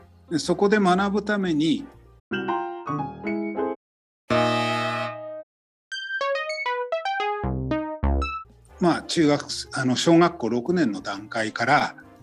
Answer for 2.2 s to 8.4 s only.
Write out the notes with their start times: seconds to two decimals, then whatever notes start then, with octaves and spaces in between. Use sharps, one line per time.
2.31 C2 F#4 F6 G6 E7 F#7
2.48 F4 G5 A#5 C6
2.86 D3 C#6 D#6
2.98 D#1 G#5
3.24 G#3 E4 C#7
3.55 C4 E4 G#4 A4 C5
4.30 A#2 D#4 D#5 E5 G#5
5.92 G6
6.21 C#5
6.35 D#5
6.49 C#7
6.66 B4
6.92 E5
7.05 G5
7.20 G#4
7.44 C2
7.71 D#4
8.03 C#2
8.22 E6